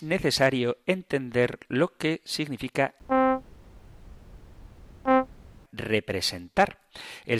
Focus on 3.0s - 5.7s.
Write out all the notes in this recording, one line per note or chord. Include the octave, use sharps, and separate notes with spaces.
C4
C4